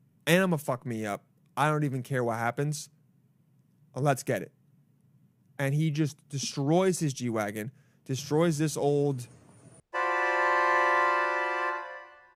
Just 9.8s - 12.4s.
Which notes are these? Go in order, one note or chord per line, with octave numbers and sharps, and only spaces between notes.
F4 F#4 C5 D5 A5 B5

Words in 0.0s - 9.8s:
and I'm going to fuck me up. I don't even care what happens. Let's get it. And he just destroys his G-Wagon, destroys this old